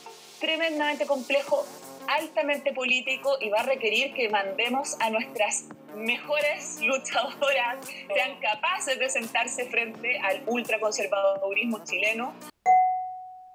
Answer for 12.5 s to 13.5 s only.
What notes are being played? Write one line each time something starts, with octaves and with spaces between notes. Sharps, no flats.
F#5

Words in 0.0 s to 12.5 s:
tremendamente complejo, altamente político y va a requerir que mandemos a nuestras mejores luchadoras sean capaces de sentarse frente al ultraconservadurismo chileno,